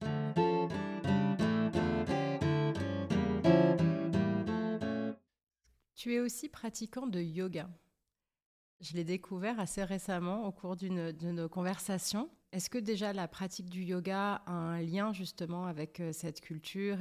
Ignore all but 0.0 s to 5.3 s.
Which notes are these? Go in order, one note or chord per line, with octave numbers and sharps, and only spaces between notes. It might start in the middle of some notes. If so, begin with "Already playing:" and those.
D3 F3 A3
F3 C#4 F4 A4
E3 G3 D4
C#3 G3 D4
A2 E3 A3 D4
E2 D3 A3 D4 F4
D3 F3 C#4 G4
D3 A3 E4
G2 F3 C#4
E2 C#3 G3 A#3
D3 F3 C#4 E4
A2 E3 G3 C#4
A2 G3 A#3
F3 A3 E4 A4
A#2 A3 C#4